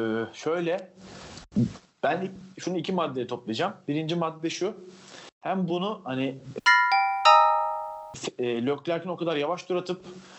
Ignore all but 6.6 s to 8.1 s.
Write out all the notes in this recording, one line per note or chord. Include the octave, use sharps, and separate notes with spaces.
B5 F6 A6 A#6 C7
G5
D#5 G#5 A#5 D#6 E6